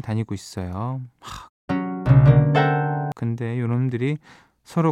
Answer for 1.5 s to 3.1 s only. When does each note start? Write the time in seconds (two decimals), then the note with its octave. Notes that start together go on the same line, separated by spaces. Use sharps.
1.69 F#3 C#4
2.06 B1 C#3
2.26 D3 A#3
2.55 A4 C5 E5 F#5 G5 A#5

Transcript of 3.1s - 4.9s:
근데 요놈들이 서로